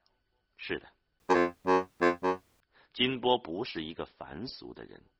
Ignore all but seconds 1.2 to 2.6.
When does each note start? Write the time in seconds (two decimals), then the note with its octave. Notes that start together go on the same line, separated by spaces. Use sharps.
1.29 F#2
1.34 F2
1.67 F#2
2.01 F2
2.23 F#2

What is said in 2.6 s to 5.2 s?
金波不是一个凡俗的人，